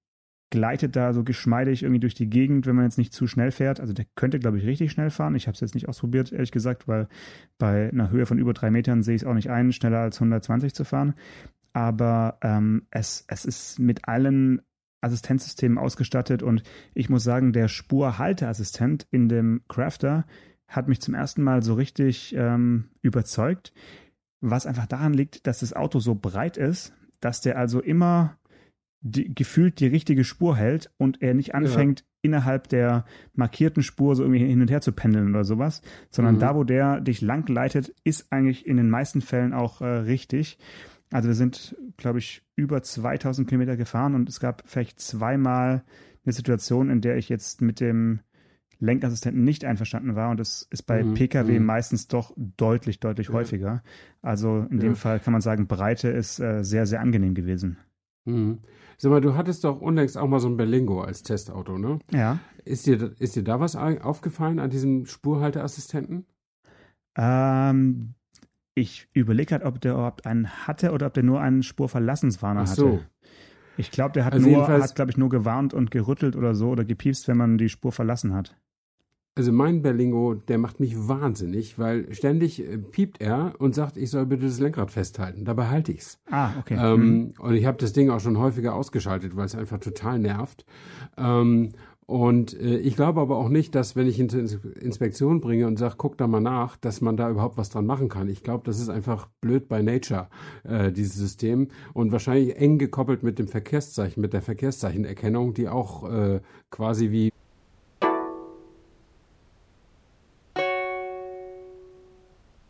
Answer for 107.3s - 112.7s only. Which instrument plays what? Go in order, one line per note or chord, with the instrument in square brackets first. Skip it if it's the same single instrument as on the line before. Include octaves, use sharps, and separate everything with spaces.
[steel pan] E4 F#4 A4 B4 D5
[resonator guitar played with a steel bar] F#4 C#5